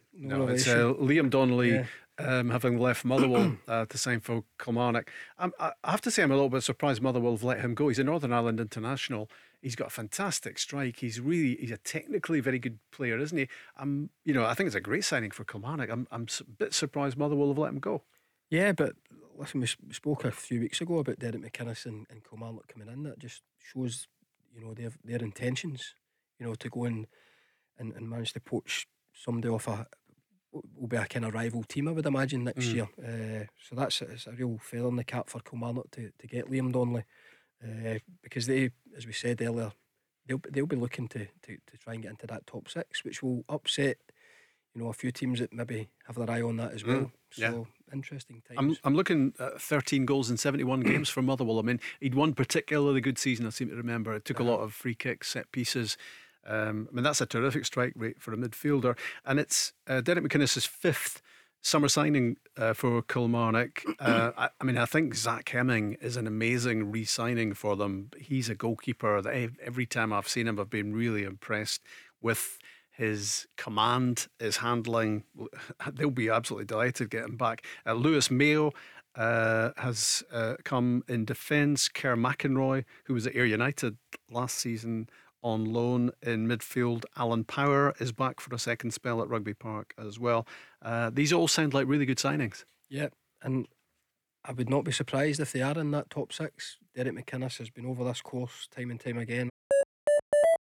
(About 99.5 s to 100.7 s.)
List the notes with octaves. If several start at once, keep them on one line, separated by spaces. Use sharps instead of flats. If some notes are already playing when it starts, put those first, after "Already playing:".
C#5
D5
D5
E5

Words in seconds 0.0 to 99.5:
No, no relation. it's uh, Liam Donnelly. Yeah. Um, having left Motherwell uh, to sign for Kilmarnock, I'm, I have to say I'm a little bit surprised Motherwell have let him go. He's a Northern Ireland international. He's got a fantastic strike. He's really he's a technically very good player, isn't he? I'm you know I think it's a great signing for Kilmarnock. I'm I'm a bit surprised Motherwell have let him go. Yeah, but listen, we spoke a few weeks ago about Derek McInnes and, and Kilmarnock coming in. That just shows, you know, their their intentions. You know, to go in and, and manage to poach somebody off a will be a kind of rival team, I would imagine next mm. year. Uh, so that's it's a real feather in the cap for Kilmarnock to, to get Liam Donnelly uh, because they, as we said earlier, they'll they'll be looking to, to to try and get into that top six, which will upset you know a few teams that maybe have their eye on that as mm. well. Mm. So yeah. interesting times. I'm, I'm looking at 13 goals in 71 games for Motherwell. I mean, he'd one particularly good season, I seem to remember. It took uh-huh. a lot of free kicks, set pieces. Um, I mean, that's a terrific strike rate for a midfielder. And it's uh, Derek McInnes' fifth summer signing uh, for Kilmarnock. Uh, I, I, mean, I think Zach Hemming is an amazing re signing for them. He's a goalkeeper that every time I've seen him, I've been really impressed with his command, his handling. They'll be absolutely delighted getting back. Uh, Lewis Mayo uh, has uh, come in defence. Kerr McInroy, who was at Ayr United last season on loan in midfield. Alan Power is back for a second spell at Rugby Park as well. Uh, these all sound like really good signings. Yeah, and I would not be surprised if they are in that top six. Derek McInnes has been over this course time and time again.